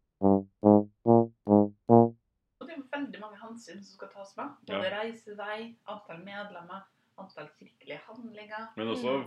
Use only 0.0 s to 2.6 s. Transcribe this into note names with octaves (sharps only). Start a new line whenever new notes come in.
G2
G#2
A#2
G#2
A#2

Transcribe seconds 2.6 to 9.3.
Og det er veldig mange hensyn som skal tas med. Ja. Både reisevei, antall medlemmer, antall kirkelige handlinger. Men også Mm.